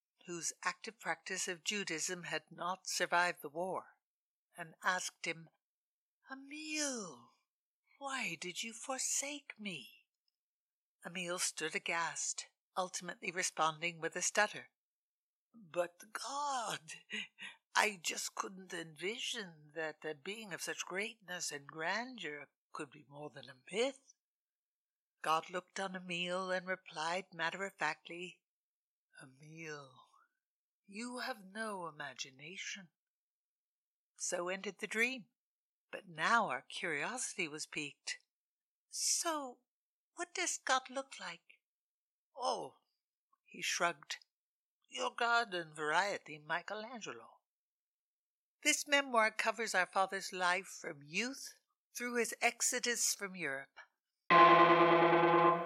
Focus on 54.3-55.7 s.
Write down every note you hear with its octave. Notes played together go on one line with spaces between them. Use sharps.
E3 F3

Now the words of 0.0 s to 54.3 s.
whose active practice of Judaism had not survived the war, and asked him, Emil, why did you forsake me? Emil stood aghast, ultimately responding with a stutter. But God, I just couldn't envision that a being of such greatness and grandeur could be more than a myth. God looked on Emil and replied matter of factly, Emil, you have no imagination. So ended the dream. But now our curiosity was piqued. So, what does God look like? Oh, he shrugged. Your garden variety Michelangelo. This memoir covers our father's life from youth through his exodus from Europe.